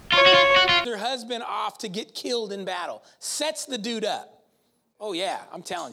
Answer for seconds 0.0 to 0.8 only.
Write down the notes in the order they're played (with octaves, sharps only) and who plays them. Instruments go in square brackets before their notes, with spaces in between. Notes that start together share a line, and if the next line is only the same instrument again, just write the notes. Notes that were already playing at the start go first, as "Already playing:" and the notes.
[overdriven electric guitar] F4 [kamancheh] C#5
[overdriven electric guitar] F#4
F4
F#4
F4